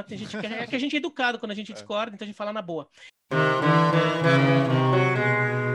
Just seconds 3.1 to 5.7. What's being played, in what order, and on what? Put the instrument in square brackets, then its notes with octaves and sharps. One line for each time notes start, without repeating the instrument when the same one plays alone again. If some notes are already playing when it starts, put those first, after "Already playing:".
[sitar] C3 [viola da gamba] D#3
[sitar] D3 [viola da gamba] E3
[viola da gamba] D#3 [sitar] E3
[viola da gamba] C#3 [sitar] E3
[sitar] D#3
E3
[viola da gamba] C3 [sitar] D#3
[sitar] F#3
[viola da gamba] B2 [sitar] G#3